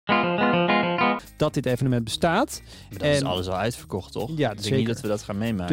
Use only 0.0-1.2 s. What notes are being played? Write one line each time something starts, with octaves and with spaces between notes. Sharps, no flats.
G#3 B3 F4
F3
G#3 B3 F4
F3
G#3 B3 F4
F3
G#3 B3 F4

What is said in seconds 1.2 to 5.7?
dat dit evenement bestaat. Maar dan is alles al uitverkocht, toch? Ja, ik denk niet dat we dat gaan meemaken.